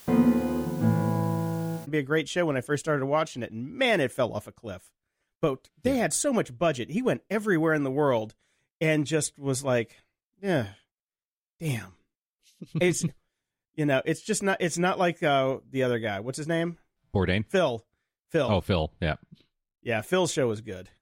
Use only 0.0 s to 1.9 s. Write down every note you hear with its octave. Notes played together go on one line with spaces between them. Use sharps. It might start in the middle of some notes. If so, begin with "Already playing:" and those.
D#2 F3 B3 A4 C5
A2 E3